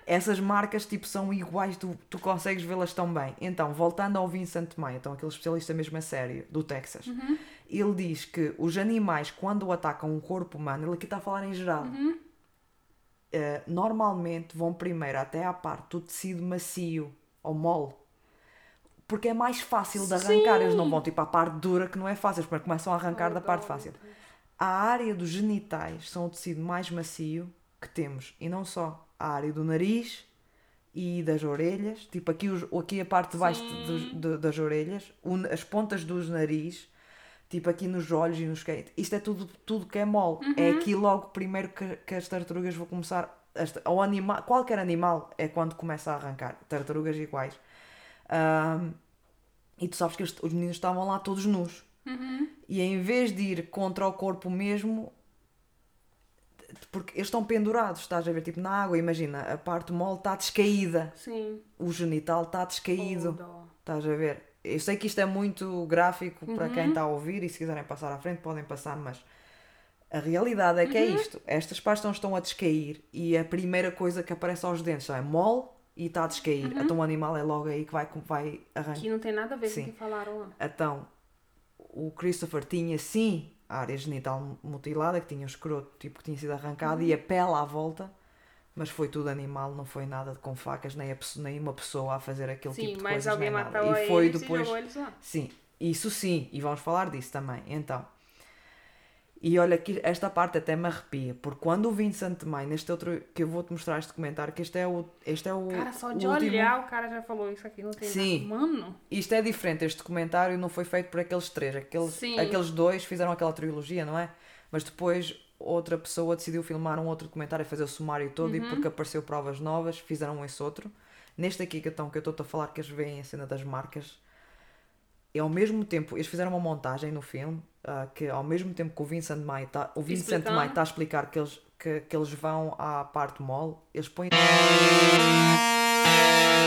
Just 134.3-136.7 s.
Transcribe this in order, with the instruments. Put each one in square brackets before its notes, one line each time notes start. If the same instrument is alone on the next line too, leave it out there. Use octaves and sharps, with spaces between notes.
[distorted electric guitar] E3 [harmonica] F3 F4
[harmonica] A#3 A#4
[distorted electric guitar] E3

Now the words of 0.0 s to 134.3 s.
essas marcas tipo são iguais, tu, tu consegues vê-las tão bem. Então, voltando ao Vincent Maia, então aquele especialista mesmo a sério do Texas, ele diz que os animais, quando atacam um corpo humano, ele aqui está a falar em geral, eh, normalmente vão primeiro até à parte do tecido macio ou mole. Porque é mais fácil de arrancar, eles não vão tipo à parte dura que não é fácil, eles começam a arrancar da parte fácil. A área dos genitais são o tecido mais macio que temos. E não só. A área do nariz e das orelhas. Tipo aqui, os, aqui a parte de baixo dos- de- das orelhas. as pontas dos nariz. Tipo aqui nos olhos e nos queitos. Isto é tudo, tudo que é mole. É aqui logo primeiro que, que as tartarugas vão começar. Ou animal, qualquer animal é quando começa a arrancar. Tartarugas iguais. Ahm, e tu sabes que os, os meninos estavam lá todos nus. E em vez de ir contra o corpo mesmo, porque eles estão pendurados, estás a ver? Tipo na água, imagina, a parte mole está descaída, Sim. o genital está descaído, Oh, estás a ver? Eu sei que isto é muito gráfico para Uhum. quem está a ouvir e se quiserem passar à frente podem passar, mas a realidade é que é Uhum. isto: estas partes estão, estão a descair e a primeira coisa que aparece aos dentes é mole e está a descair. Uhum. Então o animal é logo aí que vai, vai arrancar. Que não tem nada a ver Sim. com o que falaram lá. Então, o Christopher tinha sim a área genital mutilada, que tinha o escroto tipo que tinha sido arrancado e a pele à volta, mas foi tudo animal, não foi nada com facas, nem, a, nem uma pessoa a fazer aquele Sim, tipo de mas coisas. alguém nem nada. matou E foi depois. Sim, isso sim, e vamos falar disso também. Então, e olha que esta parte até me arrepia, porque quando o Vincent May, neste outro que eu vou-te mostrar este documentário, que este é o. Este é o Cara, só de último- olhar o cara já falou isso aqui, não tem Sim. nada. Mano, Isto é diferente, este documentário não foi feito por aqueles três. Aqueles, Sim. aqueles dois fizeram aquela trilogia, não é? Mas depois outra pessoa decidiu filmar um outro documentário e fazer o sumário todo Uhum. e porque apareceu provas novas, fizeram esse outro. Neste aqui que, então, que eu estou a falar que eles veem a cena das marcas, e ao mesmo tempo, eles fizeram uma montagem no filme ah, que ao mesmo tempo que o Vincent Mai tá, o Vincent Explicando. Mai está a explicar que eles, que, que eles vão à parte mall, eles põem